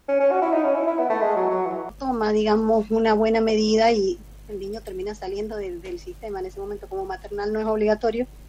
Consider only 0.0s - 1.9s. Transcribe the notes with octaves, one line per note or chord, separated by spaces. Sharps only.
C#4
C#4
F#4
E4
D#4
C#4
E4
E4
B3
A3
G#3
F#3
F#3
E3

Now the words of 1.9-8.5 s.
toma, digamos, una buena medida y el niño termina saliendo del, sistema. En ese momento, como maternal no es obligatorio.